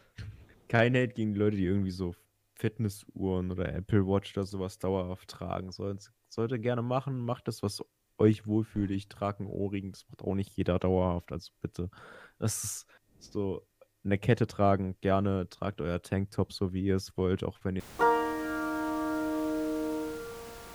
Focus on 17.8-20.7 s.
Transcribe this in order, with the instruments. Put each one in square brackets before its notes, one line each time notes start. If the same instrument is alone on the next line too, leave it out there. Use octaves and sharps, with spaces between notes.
[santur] A#3 A#4 D6 [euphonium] D#4